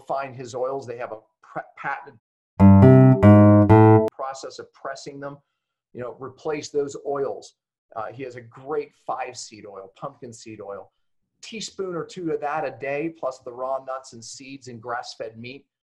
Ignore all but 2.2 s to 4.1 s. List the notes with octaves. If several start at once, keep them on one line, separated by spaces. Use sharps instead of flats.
G2
C3
G#2
A2